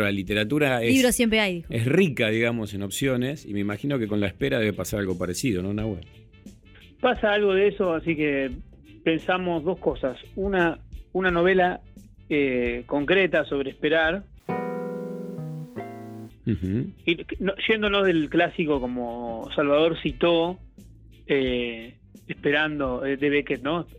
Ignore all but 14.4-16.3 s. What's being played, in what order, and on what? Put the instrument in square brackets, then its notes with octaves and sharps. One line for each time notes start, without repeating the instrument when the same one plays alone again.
[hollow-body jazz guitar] F3 G3 G#3 [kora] B3 A#4
[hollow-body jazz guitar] D#3
A2 G4 F5